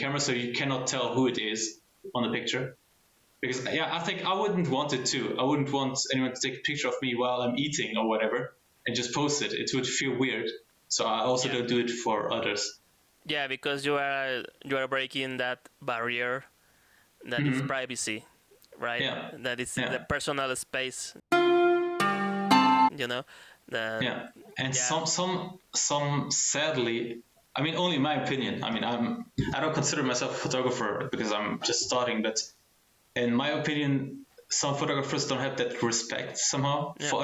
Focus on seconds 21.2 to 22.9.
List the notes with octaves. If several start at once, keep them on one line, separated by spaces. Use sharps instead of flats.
F4
G3
C4 A5